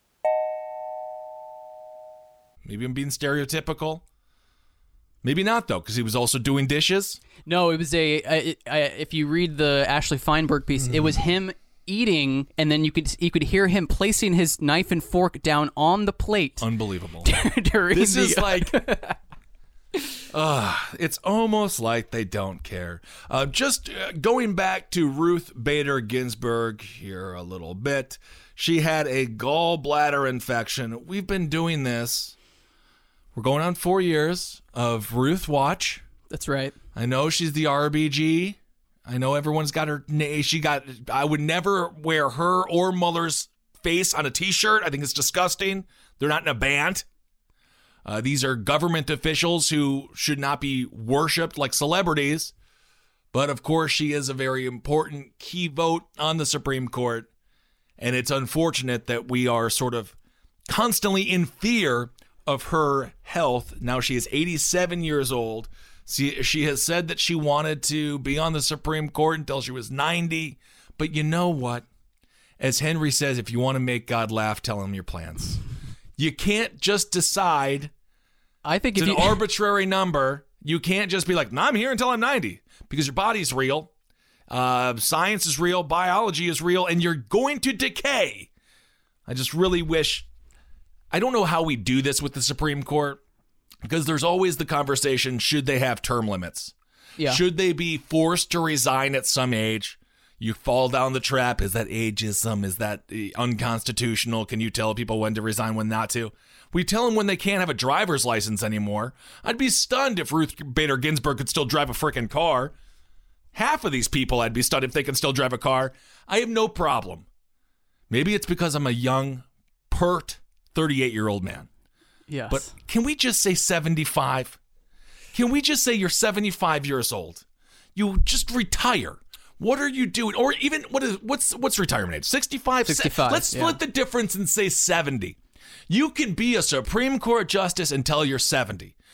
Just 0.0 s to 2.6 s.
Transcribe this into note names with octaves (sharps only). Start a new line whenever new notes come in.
D#5 F#5 A5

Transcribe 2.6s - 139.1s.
Maybe i'm being stereotypical. Maybe not though because he was also doing dishes. No, it was a. if you read the Ashley Feinberg piece, it was him eating, and then you could you could hear him placing his knife and fork down on the plate. Unbelievable. During This the. is like, uh, it's almost like they don't care. Uh, just uh, going back to Ruth Bader Ginsburg here a little bit. She had a gallbladder infection. We've been doing this. We're going on four years of Ruth Watch. That's right. I know she's the RBG. I know everyone's got her. She got. I would never wear her or Mueller's face on a T-shirt. I think it's disgusting. They're not in a band. Uh, these are government officials who should not be worshipped like celebrities. But of course, she is a very important key vote on the Supreme Court. And it's unfortunate that we are sort of constantly in fear of her health. Now she is 87 years old. She, she has said that she wanted to be on the Supreme Court until she was 90. But you know what? As Henry says, if you want to make God laugh, tell him your plans. You can't just decide I think it's if an you arbitrary number. You can't just be like, no, I'm here until I'm 90 because your body's real. Uh, science is real. Biology is real. And you're going to decay. I just really wish. I don't know how we do this with the Supreme Court because there's always the conversation should they have term limits? yeah. Should they be forced to resign at some age? You fall down the trap. Is that ageism? Is that uh, unconstitutional? Can you tell people when to resign, when not to? We tell them when they can't have a driver's license anymore. I'd be stunned if Ruth Bader Ginsburg could still drive a freaking car. Half of these people, I'd be stunned if they can still drive a car. I have no problem. Maybe it's because I'm a young, pert, 38 year old man. yes. But can we just say 75? Can we just say you're 75 years old? You just retire. What are you doing? Or even what is what's what's retirement age? 65? 65, Let's yeah. split the difference and say 70. You can be a Supreme Court justice until you're 70.